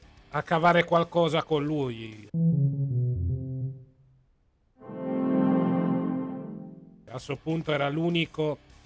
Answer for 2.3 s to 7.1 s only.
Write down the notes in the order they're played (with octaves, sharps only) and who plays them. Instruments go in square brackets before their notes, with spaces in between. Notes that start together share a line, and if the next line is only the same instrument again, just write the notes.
[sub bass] E3
C#3
C#3
B2
F2
C3
[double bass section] C3 D#3 F3 G3 A3 C4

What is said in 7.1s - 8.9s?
A suo punto era l'unico